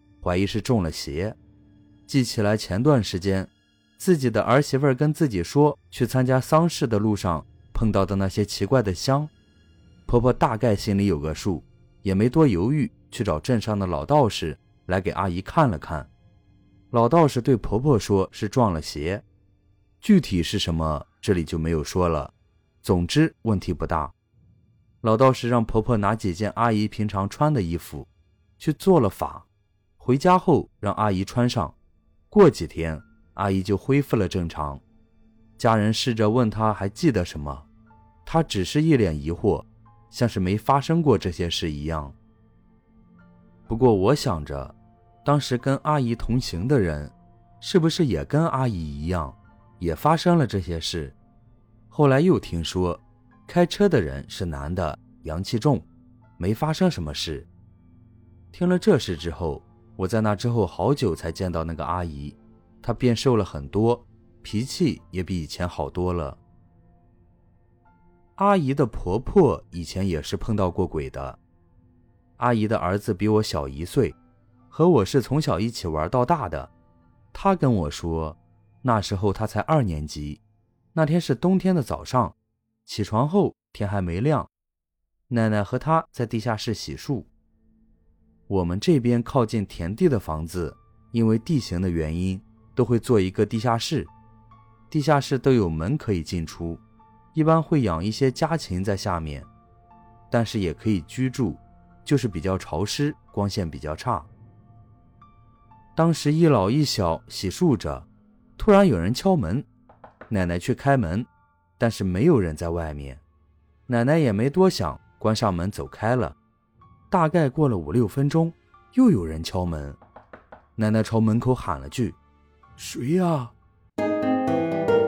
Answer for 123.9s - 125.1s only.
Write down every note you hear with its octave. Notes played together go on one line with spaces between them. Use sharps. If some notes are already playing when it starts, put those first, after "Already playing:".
D#4 G#4
C4
E3
G3
A#4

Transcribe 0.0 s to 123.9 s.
怀疑是中了邪。记起来前段时间，自己的儿媳妇跟自己说，去参加丧事的路上碰到的那些奇怪的香，婆婆大概心里有个数，也没多犹豫，去找镇上的老道士。来给阿姨看了看，老道士对婆婆说是撞了邪，具体是什么这里就没有说了。总之问题不大。老道士让婆婆拿几件阿姨平常穿的衣服去做了法，回家后让阿姨穿上，过几天阿姨就恢复了正常。家人试着问她还记得什么，她只是一脸疑惑，像是没发生过这些事一样。不过我想着。当时跟阿姨同行的人，是不是也跟阿姨一样，也发生了这些事？后来又听说，开车的人是男的，阳气重，没发生什么事。听了这事之后，我在那之后好久才见到那个阿姨，她变瘦了很多，脾气也比以前好多了。阿姨的婆婆以前也是碰到过鬼的。阿姨的儿子比我小一岁，和我是从小一起玩到大的。他跟我说，那时候他才二年级。那天是冬天的早上，起床后天还没亮，奶奶和他在地下室洗漱。我们这边靠近田地的房子，因为地形的原因，都会做一个地下室。地下室都有门可以进出，一般会养一些家禽在下面，但是也可以居住，就是比较潮湿，光线比较差。当时一老一小洗漱着，突然有人敲门，奶奶去开门，但是没有人在外面，奶奶也没多想，关上门走开了。大概过了五六分钟，又有人敲门，奶奶朝门口喊了句：“谁呀？”